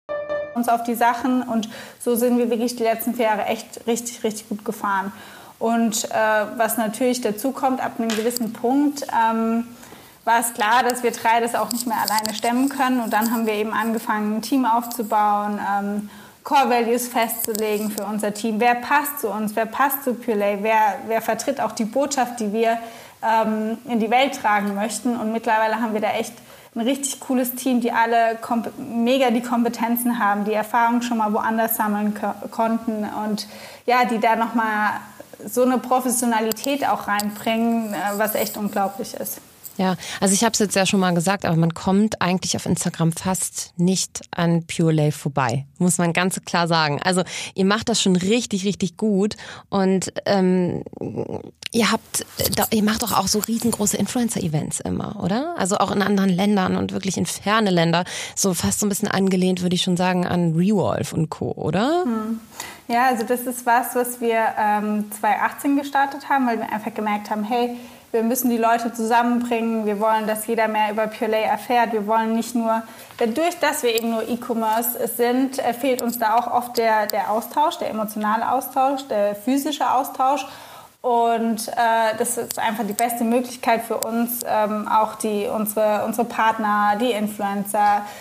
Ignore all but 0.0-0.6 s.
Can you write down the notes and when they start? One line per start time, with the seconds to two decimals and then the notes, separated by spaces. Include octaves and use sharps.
0.09 D5
0.29 D5